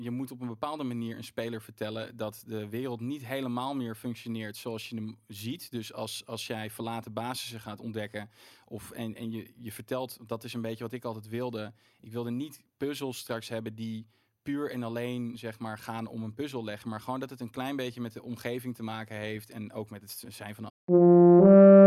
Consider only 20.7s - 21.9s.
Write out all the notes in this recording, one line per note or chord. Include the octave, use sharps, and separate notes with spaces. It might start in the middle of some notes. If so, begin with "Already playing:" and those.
F3
G3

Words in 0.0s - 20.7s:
Je moet op een bepaalde manier een speler vertellen dat de wereld niet helemaal meer functioneert zoals je hem ziet. Dus als, als jij verlaten basissen gaat ontdekken. Of, en en je, je vertelt, dat is een beetje wat ik altijd wilde. Ik wilde niet puzzels straks hebben die puur en alleen zeg maar gaan om een puzzel leggen, maar gewoon dat het een klein beetje met de omgeving te maken heeft en ook met het zijn van een